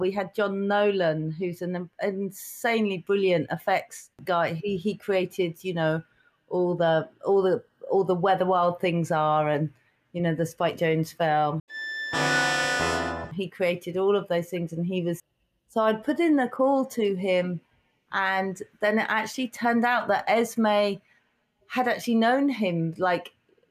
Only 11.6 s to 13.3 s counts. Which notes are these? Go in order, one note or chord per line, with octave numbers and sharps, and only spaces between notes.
A6
F2 D3 E3 F#3 B3
E2 F4 E5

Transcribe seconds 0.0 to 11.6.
We had John Nolan, who's an insanely brilliant effects guy. He he created you know all the all the all the where the wild things are and you know the Spike Jonze film.